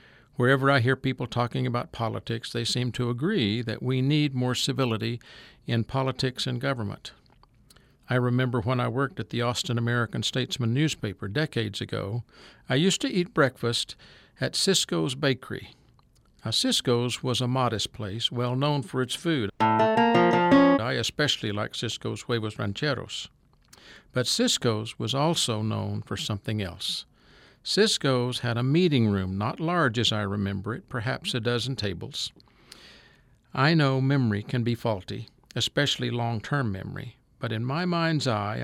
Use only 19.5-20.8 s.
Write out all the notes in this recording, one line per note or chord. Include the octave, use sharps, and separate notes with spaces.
A2
A3
A#3
F3
F3
C#4